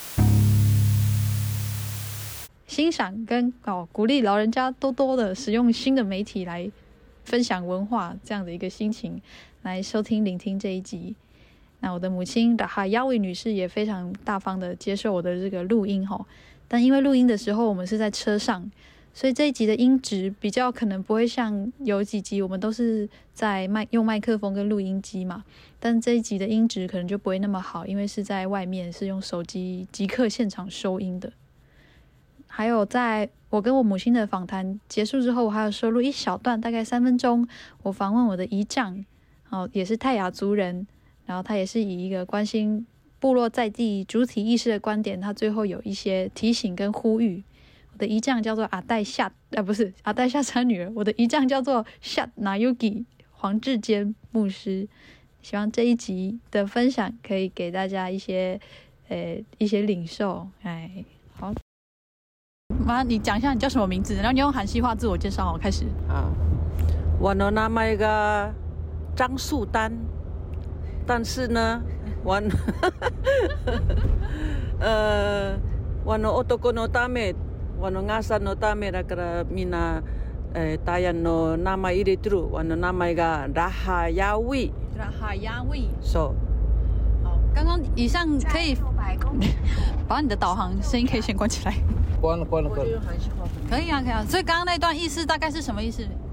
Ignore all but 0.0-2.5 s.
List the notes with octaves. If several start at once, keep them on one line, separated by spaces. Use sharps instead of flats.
C#2 G#2